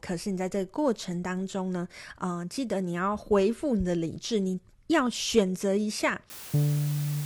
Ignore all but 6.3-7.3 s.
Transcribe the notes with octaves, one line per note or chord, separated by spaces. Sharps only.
D3